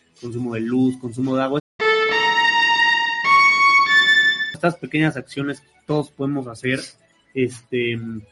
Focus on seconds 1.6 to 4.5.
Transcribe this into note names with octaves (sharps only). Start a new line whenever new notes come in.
A4
A#5
C#6
A6